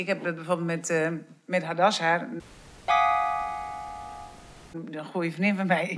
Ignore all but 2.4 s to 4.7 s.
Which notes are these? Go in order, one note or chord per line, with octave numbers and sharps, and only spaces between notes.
F5 F#5 G#5 D6 D#6 B6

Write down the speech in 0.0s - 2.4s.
Ik heb dat bijvoorbeeld met, eh met Hadassah,